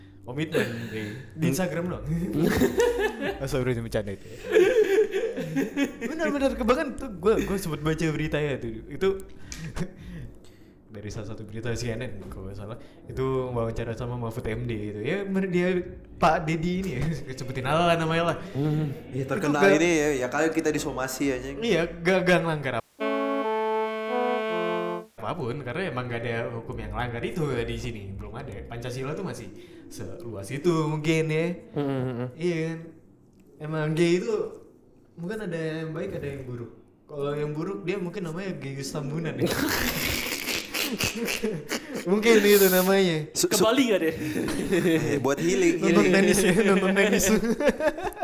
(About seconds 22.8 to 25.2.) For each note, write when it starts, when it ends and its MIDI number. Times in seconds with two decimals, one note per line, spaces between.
23.01 25.02 57
23.01 23.43 61
23.44 23.86 69
24.10 24.38 59
24.50 24.98 53